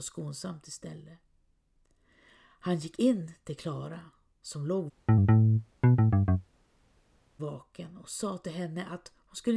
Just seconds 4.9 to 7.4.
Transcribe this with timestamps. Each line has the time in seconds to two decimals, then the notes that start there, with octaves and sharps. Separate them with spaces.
5.09 A2
5.18 G2
5.29 A2
5.84 B2
5.98 A2
6.13 G2
6.28 F#2